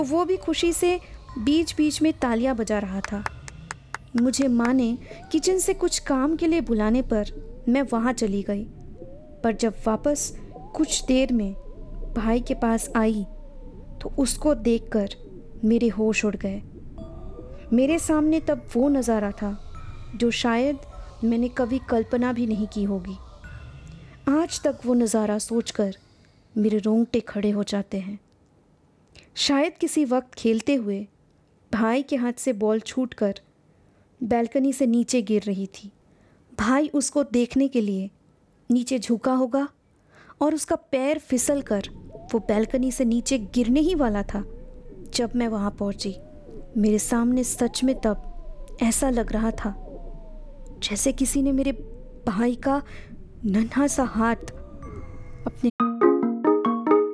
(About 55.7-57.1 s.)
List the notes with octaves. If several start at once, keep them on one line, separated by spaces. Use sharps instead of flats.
A#3 D#6
C#4 F4 G#4
A#3
D#4 G#4
A#3 C#6
D#4 G#4